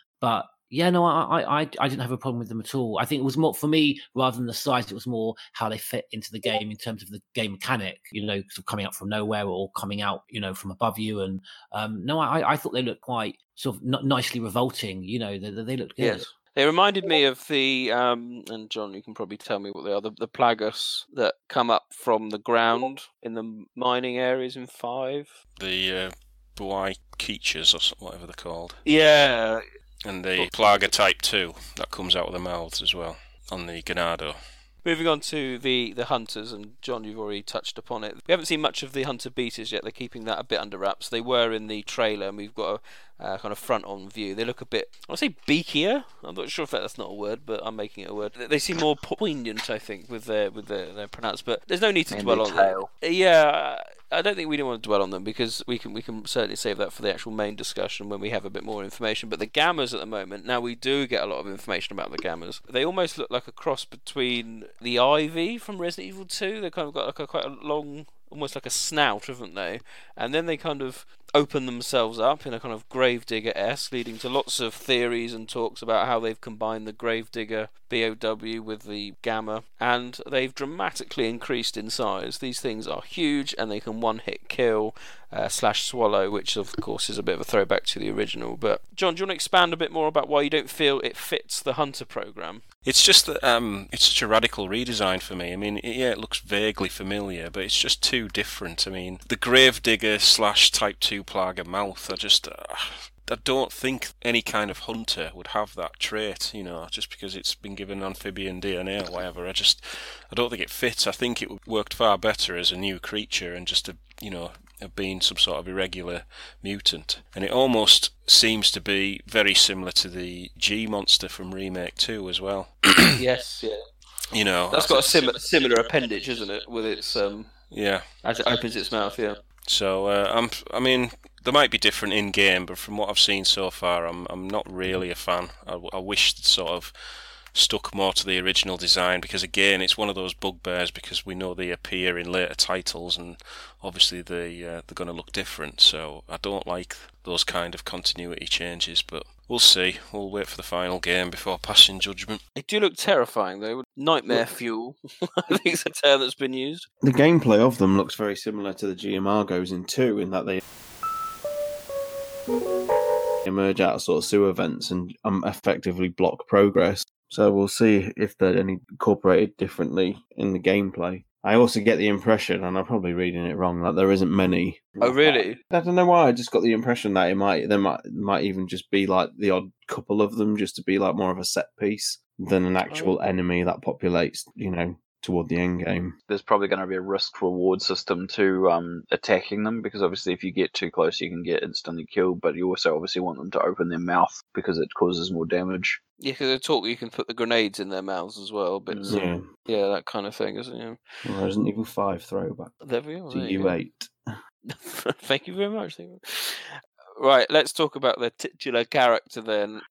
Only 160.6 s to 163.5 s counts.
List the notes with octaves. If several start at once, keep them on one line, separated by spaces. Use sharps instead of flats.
E6
D5
C#5
B3 G#4 A#4
F#4 C#5
A4 B4 C5 D5 G#5 A#5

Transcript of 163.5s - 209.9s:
emerge out of sort of sewer vents and um, effectively block progress. So we'll see if they're any incorporated differently in the gameplay. I also get the impression, and I'm probably reading it wrong, that there isn't many. Oh really? I don't know why. I just got the impression that it might there might might even just be like the odd couple of them, just to be like more of a set piece than an actual enemy that populates, you know, toward the end game. There's probably going to be a risk reward system to um, attacking them because obviously if you get too close, you can get instantly killed. But you also obviously want them to open their mouth because it causes more damage. Yeah, because they talk you can put the grenades in their mouths as well. But Mm. Yeah. yeah, that kind of thing, isn't it? Resident Evil Five throwback There we are. to you U go. eight. Thank you very much. Right, let's talk about the titular character then.